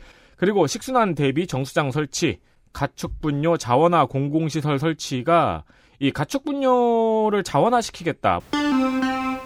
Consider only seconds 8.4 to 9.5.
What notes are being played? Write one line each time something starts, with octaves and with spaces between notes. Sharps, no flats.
D4
C4
C4